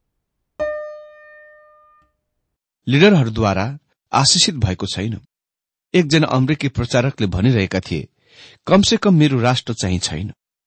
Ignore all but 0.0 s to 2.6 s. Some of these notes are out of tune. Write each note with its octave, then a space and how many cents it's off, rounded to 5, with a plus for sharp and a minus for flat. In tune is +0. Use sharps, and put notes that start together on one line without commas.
D5 +45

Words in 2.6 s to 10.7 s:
लिडरहरूद्वारा आशिषित भएको छैन। एकजना अमेरिकी प्रचारकले भनिरहेका थिए कमसे कम मेरो राष्ट्र चाहिँ छैन।